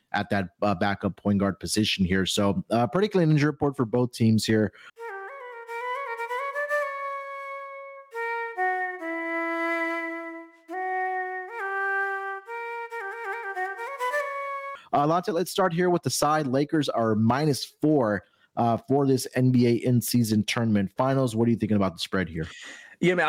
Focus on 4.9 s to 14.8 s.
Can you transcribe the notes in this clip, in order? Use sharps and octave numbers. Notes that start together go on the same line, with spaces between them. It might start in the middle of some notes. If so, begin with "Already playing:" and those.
A#4
G4
C#5
B4
A#4
A#4
B4
C#5
A#4
A#4
B4
C#5
D5
D5
C#5
A#4
F#4
E4
E4
F#4
A#4
G4
A#4
A#4
G4
A#4
G4
A#4
G4
F#4
G4
A#4
C#5
B4
D5
C#5